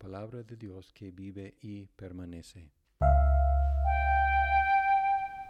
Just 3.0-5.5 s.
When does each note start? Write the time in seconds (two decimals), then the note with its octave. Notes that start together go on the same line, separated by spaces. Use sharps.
3.01 C#2 E5 F5
3.85 G5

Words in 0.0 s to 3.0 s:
palabra de Dios que vive y permanece.